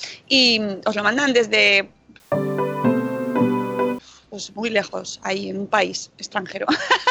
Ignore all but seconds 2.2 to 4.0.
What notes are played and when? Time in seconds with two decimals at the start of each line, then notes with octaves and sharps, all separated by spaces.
2.32 D3 G3 C4 D5
2.58 B4
2.84 B2 A3 C4 C5
3.36 B2 G3 D4 B4
3.79 B4